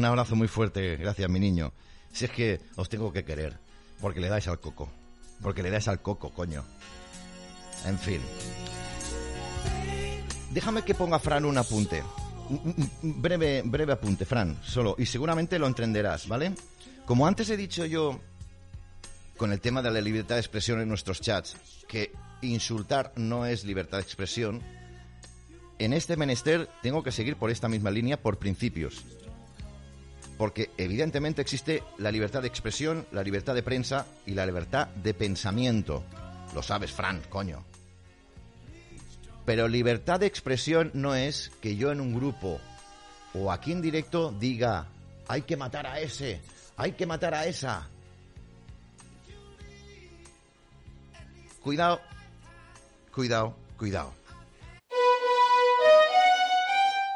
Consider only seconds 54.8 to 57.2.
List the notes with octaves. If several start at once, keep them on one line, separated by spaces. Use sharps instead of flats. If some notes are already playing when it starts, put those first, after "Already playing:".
B4
B4
D#5
F#5
G5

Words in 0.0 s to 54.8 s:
abrazo muy fuerte, gracias mi niño. Si es que os tengo que querer, porque le dais al coco. Porque le dais al coco, coño. En fin. Déjame que ponga Fran un apunte. breve, breve apunte, Fran, solo. Y seguramente lo entenderás, ¿vale? Como antes he dicho yo con el tema de la libertad de expresión en nuestros chats, que insultar no es libertad de expresión, en este menester tengo que seguir por esta misma línea por principios. Porque evidentemente existe la libertad de expresión, la libertad de prensa y la libertad de pensamiento. Lo sabes, Fran, coño. Pero libertad de expresión no es que yo en un grupo o aquí en directo diga, hay que matar a ese, hay que matar a esa. Cuidado, cuidado, cuidado.